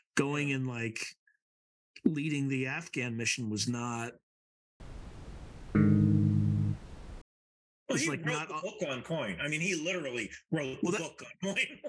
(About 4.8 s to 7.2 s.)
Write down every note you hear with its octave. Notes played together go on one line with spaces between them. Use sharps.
G#2 D3 D#3